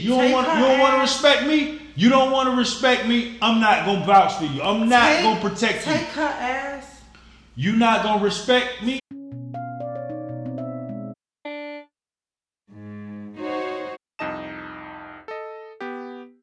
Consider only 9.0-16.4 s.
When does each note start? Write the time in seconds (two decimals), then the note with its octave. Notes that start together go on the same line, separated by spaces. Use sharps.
9.11 C#4
9.32 B2
9.54 F5
9.80 D5
9.95 C#5
10.10 D#4
10.29 B2
10.46 C4
10.58 E5
10.89 G#3
11.45 D4
12.71 G#2
13.39 D#4 F#4 C5 C#5
14.19 C2 F2 D#4 D#5 A5 E7
15.28 A4 D#5
15.80 B3 G4